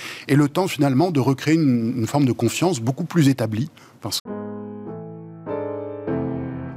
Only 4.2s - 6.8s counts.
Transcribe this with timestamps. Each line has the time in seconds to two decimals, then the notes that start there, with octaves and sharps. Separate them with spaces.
4.25 G#2 G#3 B3
4.85 A2 E3 A3
5.46 G#2 G#3 D4 A4 D5
6.07 F1 E2 C3 E3 A3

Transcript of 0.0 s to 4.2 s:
Et le temps finalement de recréer une, une forme de confiance beaucoup plus établie, parce